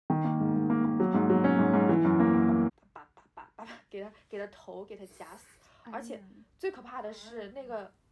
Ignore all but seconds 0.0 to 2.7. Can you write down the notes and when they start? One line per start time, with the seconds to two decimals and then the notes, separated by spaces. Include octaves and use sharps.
0.10 D#3
0.24 A#3
0.40 G#2
0.54 G#2
0.70 A#3
0.85 A#3
1.00 F#3
1.14 G#2
1.30 F#3
1.44 C#4
1.59 G#2
1.74 G#2
1.89 E3
2.05 F#2
2.20 A#3
2.34 F#2
2.49 A#3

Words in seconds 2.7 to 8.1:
叭叭叭叭叭给他给他头给他夹死。而且最可怕的是那个